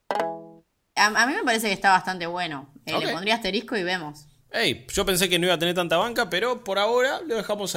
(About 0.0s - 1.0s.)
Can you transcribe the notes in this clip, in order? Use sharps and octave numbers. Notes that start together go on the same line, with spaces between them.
E3 G3 G#3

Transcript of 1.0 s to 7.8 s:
A, mí me parece que está bastante bueno. Le pondría asterisco y vemos. Hey, yo pensé que no iba a tener tanta banca, pero por ahora lo dejamos